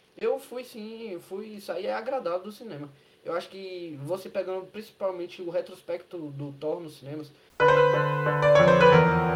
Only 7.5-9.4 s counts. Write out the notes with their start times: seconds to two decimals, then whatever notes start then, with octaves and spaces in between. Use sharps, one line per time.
7.60 D3 B4
7.68 C5
7.77 B4
7.94 D3
8.26 D3
8.42 D5
8.55 F2 C#5
8.68 C5
8.80 B4
8.92 E2 A#4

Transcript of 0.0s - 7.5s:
eu fui sim, fui sair agradado do cinema. Eu acho que você pegando principalmente o retrospecto do Thor nos cinemas,